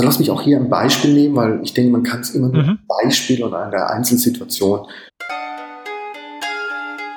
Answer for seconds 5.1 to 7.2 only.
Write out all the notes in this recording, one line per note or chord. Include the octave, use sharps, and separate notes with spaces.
F5
D4 D#5 F#5
B3
G#4
D4
G#4 F5 G#5
D4
G#4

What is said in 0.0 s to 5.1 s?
lass mich auch hier ein Beispiel nehmen, weil ich denke, man kann es immer nur mhm. Beispiel oder an der Einzelsituation